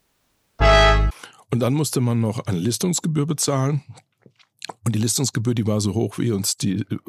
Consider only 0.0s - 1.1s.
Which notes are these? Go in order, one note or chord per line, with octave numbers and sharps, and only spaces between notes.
G#1 A3 G#4 E5